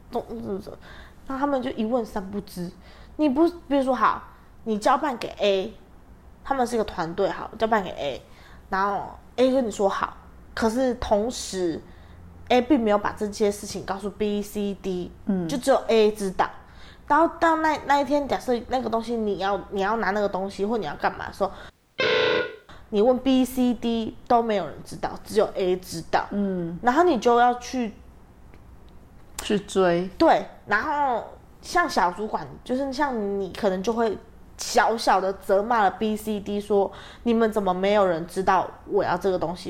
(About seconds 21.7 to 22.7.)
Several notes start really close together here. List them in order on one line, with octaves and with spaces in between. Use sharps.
C5 A4 B4